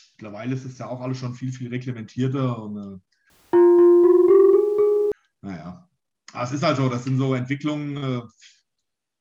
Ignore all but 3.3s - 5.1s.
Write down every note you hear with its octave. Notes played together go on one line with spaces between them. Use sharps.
F4
F4
F#4
G4
G#4
G#4